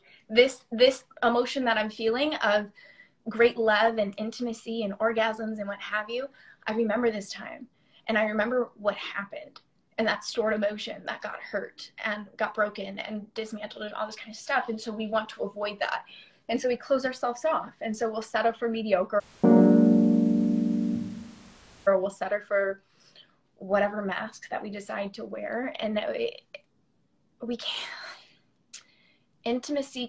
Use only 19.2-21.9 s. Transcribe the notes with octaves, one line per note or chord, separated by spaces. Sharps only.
F#3 G#3 A#3 D4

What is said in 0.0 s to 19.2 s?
This this emotion that I'm feeling of great love and intimacy and orgasms and what have you, I remember this time. And I remember what happened and that stored emotion that got hurt and got broken and dismantled and all this kind of stuff. And so we want to avoid that. And so we close ourselves off. And so we'll settle for mediocre